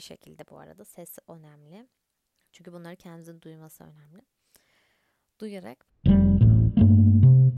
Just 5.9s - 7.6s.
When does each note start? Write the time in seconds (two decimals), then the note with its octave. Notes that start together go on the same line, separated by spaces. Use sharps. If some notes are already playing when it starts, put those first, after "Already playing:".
6.06 F1 C3 G3
6.41 D1 A1 A2
6.77 G2 A3 A#3
7.23 C3